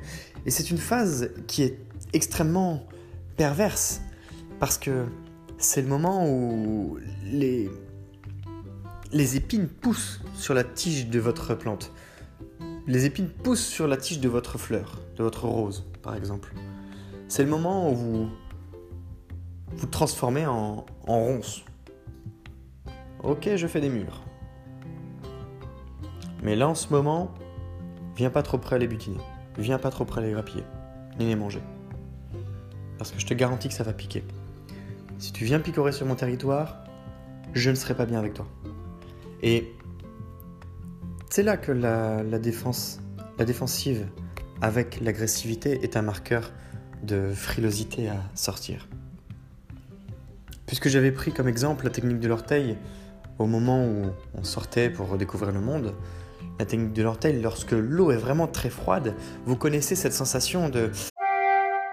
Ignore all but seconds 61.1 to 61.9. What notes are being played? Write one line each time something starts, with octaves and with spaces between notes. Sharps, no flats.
G4 F5 G5